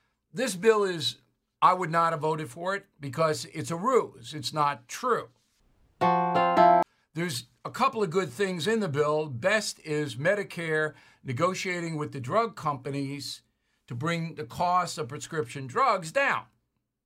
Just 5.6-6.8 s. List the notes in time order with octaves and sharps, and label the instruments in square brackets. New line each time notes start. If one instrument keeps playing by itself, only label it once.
[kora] F3 F#4
C4 F4 F5
[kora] F3 E4 [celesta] F5